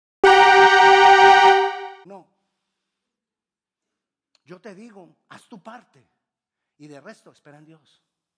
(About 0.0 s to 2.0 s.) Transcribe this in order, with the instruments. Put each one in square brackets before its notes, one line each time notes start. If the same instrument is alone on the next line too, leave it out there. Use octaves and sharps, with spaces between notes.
[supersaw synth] G4 F#5 G5 A#5